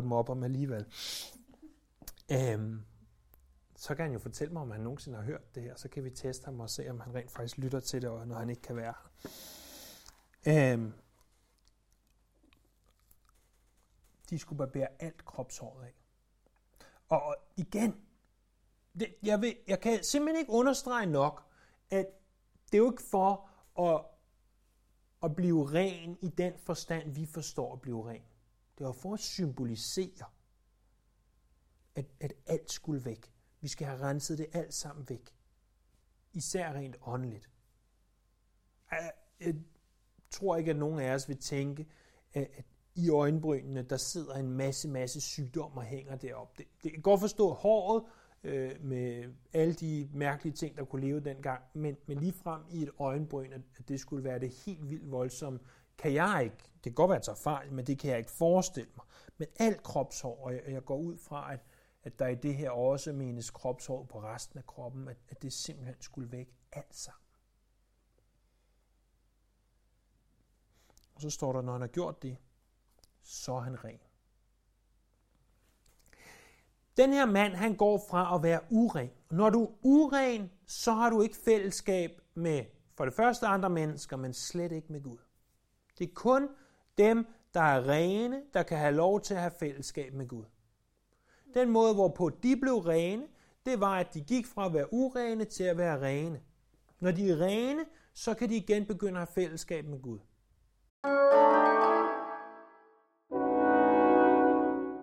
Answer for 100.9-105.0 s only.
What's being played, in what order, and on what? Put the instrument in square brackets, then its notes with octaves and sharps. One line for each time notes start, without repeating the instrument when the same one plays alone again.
[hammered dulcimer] C#4 C#6
A3 D4 A#5 B5
D#4 G4
C#6
E3 E4
[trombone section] A1 D2 C#4 D#4 F#4 B4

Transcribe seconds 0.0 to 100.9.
mobbe ham alligevel. Øhm, så kan han jo fortælle mig, om han nogensinde har hørt det her. Så kan vi teste ham og se, om han rent faktisk lytter til det, når han ikke kan være her. Øhm, de skulle barbere alt kropshåret af. Og igen, det, jeg, vil, jeg kan simpelthen ikke understrege nok, at det er jo ikke for at, at blive ren i den forstand, vi forstår at blive ren. Det var for at symbolisere, at, at alt skulle væk. Vi skal have renset det alt sammen væk. Især rent åndeligt. Jeg, jeg tror ikke, at nogen af os vil tænke, at i øjenbrynene, der sidder en masse, masse sygdom og hænger deroppe. Det, det kan godt forstå håret øh, med alle de mærkelige ting, der kunne leve dengang, men, men lige frem i et øjenbryn, at det skulle være det helt vildt voldsomme, kan jeg ikke, det kan godt være, at jeg fejl, men det kan jeg ikke forestille mig. Men alt kropshår, og jeg, jeg går ud fra, at, at der i det her også menes kropshår på resten af kroppen, at, at det simpelthen skulle væk alt sammen. Og så står der, når han har gjort det, så er han ren. Den her mand, han går fra at være uren. Når du er uren, så har du ikke fællesskab med for det første andre mennesker, men slet ikke med Gud. Det er kun dem, der er rene, der kan have lov til at have fællesskab med Gud. Den måde, hvorpå de blev rene, det var, at de gik fra at være urene til at være rene. Når de er rene, så kan de igen begynde at have fællesskab med Gud.